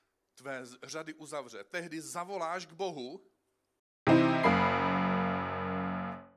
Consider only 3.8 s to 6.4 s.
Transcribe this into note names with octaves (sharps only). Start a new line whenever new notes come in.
C3 E3 C4 D#4 E4
F#1 F#2 A#3 B5 C7